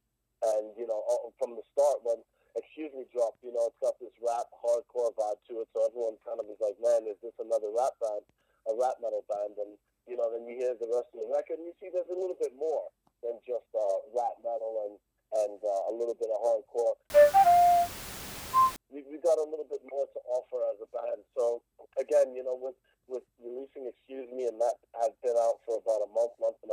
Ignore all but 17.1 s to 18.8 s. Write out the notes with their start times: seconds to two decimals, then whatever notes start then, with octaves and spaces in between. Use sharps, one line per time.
17.14 D5
17.34 G5
17.45 F5
18.54 C6